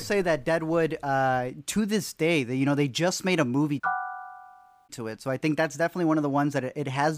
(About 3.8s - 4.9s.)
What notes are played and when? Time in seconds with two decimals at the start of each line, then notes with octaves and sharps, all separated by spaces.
3.83 F#5 G5 B5 D6 F6 F#6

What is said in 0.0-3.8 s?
say that Deadwood, uh, to this day, that you know they just made a movie